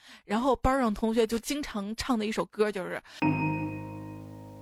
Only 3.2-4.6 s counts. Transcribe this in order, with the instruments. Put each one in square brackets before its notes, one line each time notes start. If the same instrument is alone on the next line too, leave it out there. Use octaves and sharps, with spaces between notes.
[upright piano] G#1 A#5 D#7